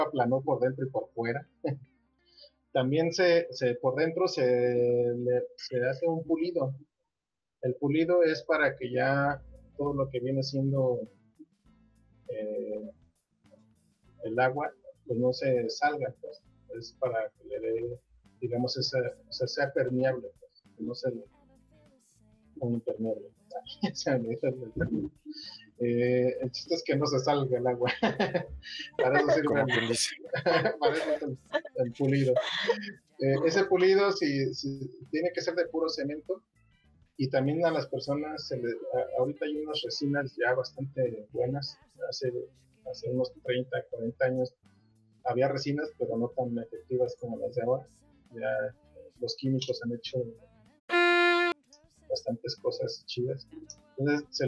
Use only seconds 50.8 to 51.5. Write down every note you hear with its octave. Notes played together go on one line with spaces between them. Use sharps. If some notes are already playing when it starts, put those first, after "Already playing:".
F4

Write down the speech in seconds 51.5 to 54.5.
bastantes cosas chidas. Entonces se